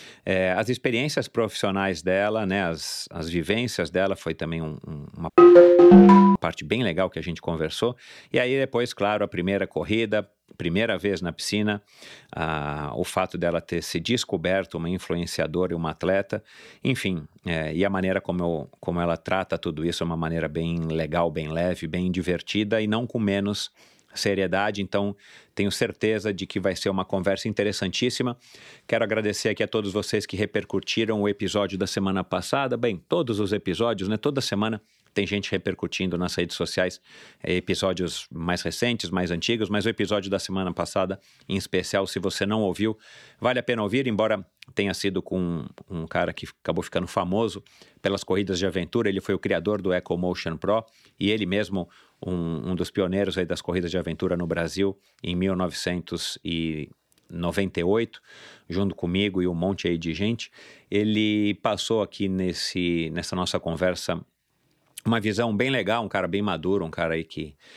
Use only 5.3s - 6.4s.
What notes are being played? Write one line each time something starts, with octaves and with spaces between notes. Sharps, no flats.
F4
C5
F4
G3
B5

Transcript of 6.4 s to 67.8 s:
parte bem legal que a gente conversou. E aí depois, claro, a primeira corrida, primeira vez na piscina, ah, o fato dela ter se descoberto uma influenciadora e uma atleta, enfim, é, e a maneira como, eu, como ela trata tudo isso é uma maneira bem legal, bem leve, bem divertida e não com menos seriedade, então tenho certeza de que vai ser uma conversa interessantíssima. Quero agradecer aqui a todos vocês que repercutiram o episódio da semana passada, bem, todos os episódios, né? Toda semana tem gente repercutindo nas redes sociais é, episódios mais recentes, mais antigos, mas o episódio da semana passada, em especial, se você não ouviu, vale a pena ouvir, embora tenha sido com um, cara que acabou ficando famoso pelas corridas de aventura. Ele foi o criador do EcoMotion Pro e ele mesmo um, um dos pioneiros aí das corridas de aventura no Brasil em 1998, junto comigo e um monte aí de gente. Ele passou aqui nesse, nessa nossa conversa uma visão bem legal, um cara bem maduro, um cara aí que,